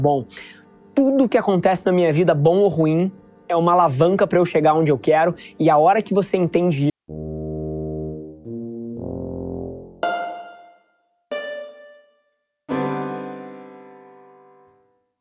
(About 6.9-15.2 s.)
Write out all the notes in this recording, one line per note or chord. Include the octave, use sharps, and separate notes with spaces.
D#2
A#2
F1
F5
D5
D3 G3 B3 C4 D4 D#4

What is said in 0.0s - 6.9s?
bom. Tudo que acontece na minha vida, bom ou ruim, é uma alavanca para eu chegar onde eu quero e a hora que você entende